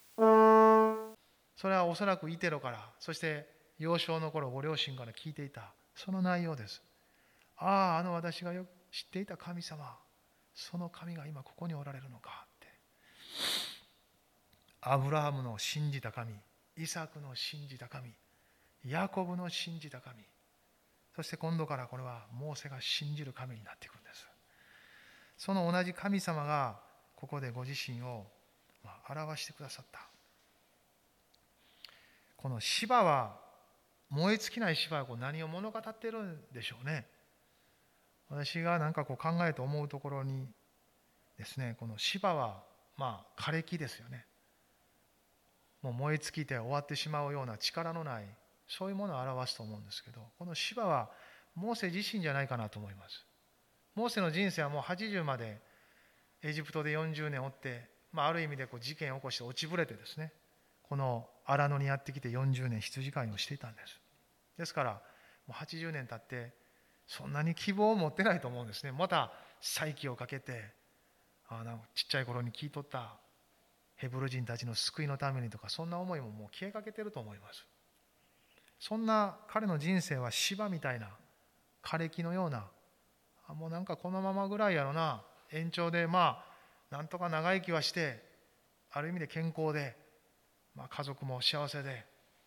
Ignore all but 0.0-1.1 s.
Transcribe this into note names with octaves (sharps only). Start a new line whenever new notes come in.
A3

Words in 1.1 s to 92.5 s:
それはおそらくイテロからそして幼少の頃ご両親から聞いていた。その内容です。あああの私がよく知っていた神様。その神が今ここにおられるのかって。アブラハムの信じた神イサクの信じた神ヤコブの信じた神そして今度からこれはモーセが信じる神になっていくんです。その同じ神様がここでご自身を表してくださった。この芝は燃え尽きない芝はこう何を物語っているんでしょうね。私が何かこう考えて思うところにですねこの芝はまあ枯れ木ですよね。もう燃え尽きて終わってしまうような力のないそういうものを表すと思うんですけどこの芝はモーセ自身じゃないかなと思います。モーセの人生はもう80まで エジプトで40年おって、まあ、ある意味でこう事件を起こして落ちぶれてですね この荒野にやってきて40年羊飼いをしていたんです。ですから もう80年経って そんなに希望を持ってないと思うんですね。また再起をかけてあのちっちゃい頃に聞いとったヘブル人たちの救いのためにとかそんな思いももう消えかけてると思います。そんな彼の人生は芝みたいな枯れ木のようなもうなんかこのままぐらいやろな。延長でまあなんとか長生きはしてある意味で健康で、まあ、家族も幸せで